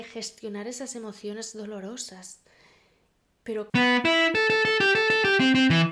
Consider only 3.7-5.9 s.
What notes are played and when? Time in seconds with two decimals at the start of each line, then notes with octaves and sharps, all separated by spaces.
3.75 B3
4.05 E4
4.35 A4
4.50 A4
4.65 A4
4.80 G4
4.95 A4
5.10 A4
5.25 G4
5.40 C4
5.55 C4
5.70 E3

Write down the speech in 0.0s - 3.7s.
gestionar esas emociones dolorosas. Pero